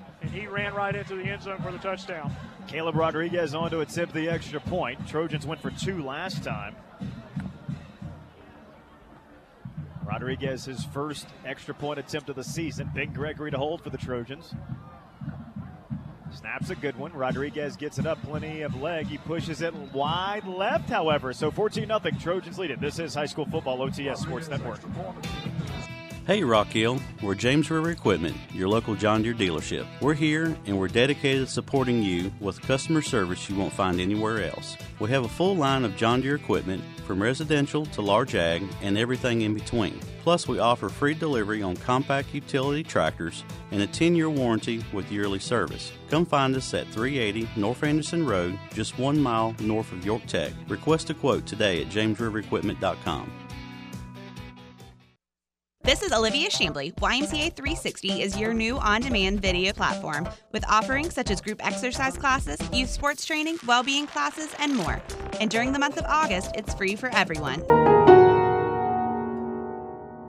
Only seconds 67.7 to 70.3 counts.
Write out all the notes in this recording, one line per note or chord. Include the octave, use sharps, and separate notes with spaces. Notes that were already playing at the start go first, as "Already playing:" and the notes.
Already playing: D#2 D#3 A#4 B4 A#5
G#4 G#5
F#4 F#5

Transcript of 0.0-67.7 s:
and he ran right into the end zone for the touchdown. Caleb Rodriguez on to attempt the extra point. Trojans went for two last time. Rodriguez, his first extra point attempt of the season. Big Gregory to hold for the Trojans. Snaps a good one. Rodriguez gets it up, plenty of leg. He pushes it wide left, however. So 14 0. Trojans lead it. This is High School Football OTS Sports Network. Hey Rock Hill, we're James River Equipment, your local John Deere dealership. We're here and we're dedicated to supporting you with customer service you won't find anywhere else. We have a full line of John Deere equipment from residential to large ag and everything in between. Plus, we offer free delivery on compact utility tractors and a 10 year warranty with yearly service. Come find us at 380 North Anderson Road, just one mile north of York Tech. Request a quote today at jamesriverequipment.com. This is Olivia Shambly. YMCA 360 is your new on demand video platform with offerings such as group exercise classes, youth sports training, well being classes, and more. And during the month of August, it's free for everyone.